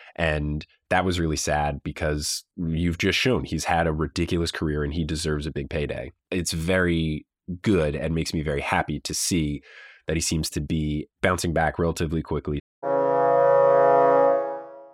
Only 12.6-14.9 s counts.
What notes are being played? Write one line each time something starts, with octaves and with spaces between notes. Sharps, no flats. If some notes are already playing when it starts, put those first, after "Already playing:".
C#3 E3